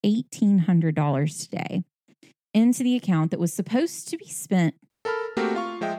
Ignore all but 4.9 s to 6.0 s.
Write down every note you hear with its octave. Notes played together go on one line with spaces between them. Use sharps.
A4 A#4 A5 B5 F6
A3 A#3 C4 F#4 G4 A#4
F4 F5 C#6
F3 G#3 E5 G5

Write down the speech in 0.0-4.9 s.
$1,800 today, into the account that was supposed to be spent,